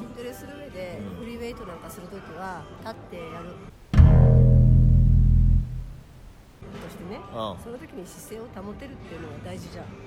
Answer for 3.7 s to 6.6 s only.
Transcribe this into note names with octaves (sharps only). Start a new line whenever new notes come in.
E1 D#2